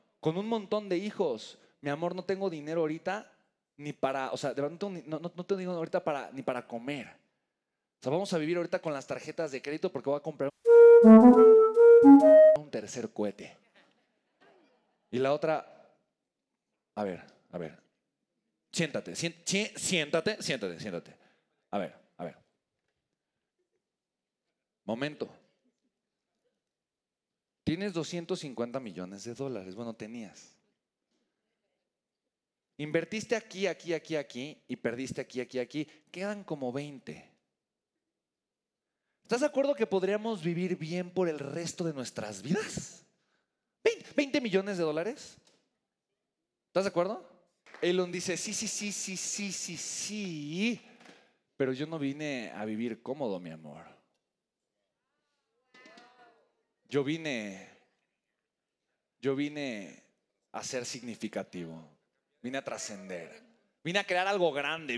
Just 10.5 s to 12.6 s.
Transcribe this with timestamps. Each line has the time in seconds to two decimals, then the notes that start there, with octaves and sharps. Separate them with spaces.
10.67 A#4
11.03 A3
11.21 B3
11.35 A4
11.76 A#4
12.03 C#4
12.21 D#5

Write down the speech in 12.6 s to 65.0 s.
un tercer cohete. Y la otra, a ver, a ver, siéntate, si- siéntate, siéntate, siéntate. A ver, a ver. Momento. Tienes 250 millones de dólares. Bueno, tenías. Invertiste aquí, aquí, aquí, aquí y perdiste aquí, aquí, aquí. Quedan como 20. ¿Estás de acuerdo que podríamos vivir bien por el resto de nuestras vidas? 20, 20 millones de dólares. ¿Estás de acuerdo? Elon dice, sí, sí, sí, sí, sí, sí, sí. Pero yo no vine a vivir cómodo, mi amor. Yo vine, yo vine a ser significativo. Vine a trascender. Vine a crear algo grande.